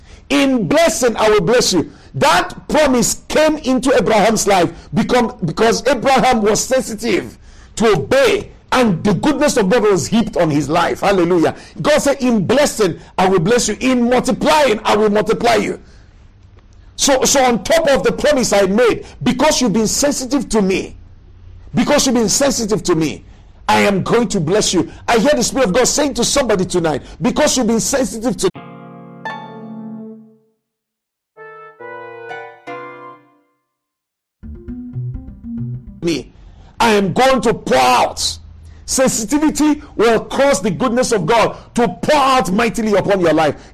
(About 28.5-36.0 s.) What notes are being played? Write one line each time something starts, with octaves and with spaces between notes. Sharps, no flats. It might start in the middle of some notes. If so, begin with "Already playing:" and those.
C#3 F3 A#3
A3 C#4 A5
D#3 A4
A#2 B4
D5 F#5 G5
C3 D4 F4 B4 C6
D2
F4
B3
B2
C4
G3
A#3
B2
G3
G3